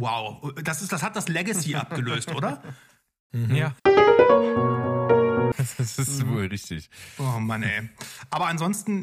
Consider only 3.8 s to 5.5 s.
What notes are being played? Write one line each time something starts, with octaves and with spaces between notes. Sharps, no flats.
G4
G#4
A#4
B4
A#3 C#5
B2
B2
A#3 A#4
B2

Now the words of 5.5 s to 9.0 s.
das ist wohl richtig. Oh Mann, ey. Aber ansonsten,